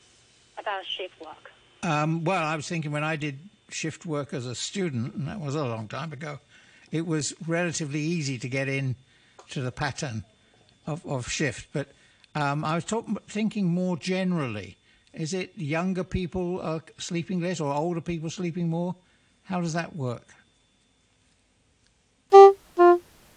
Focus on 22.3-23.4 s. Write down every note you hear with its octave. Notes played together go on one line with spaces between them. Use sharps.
G4
F4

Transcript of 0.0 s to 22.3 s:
About shift work. Um, well, I was thinking when I did shift work as a student, and that was a long time ago, it was relatively easy to get in to the pattern of, of shift. But um, I was thinking more generally. Is it younger people are sleeping less or older people sleeping more? How does that work?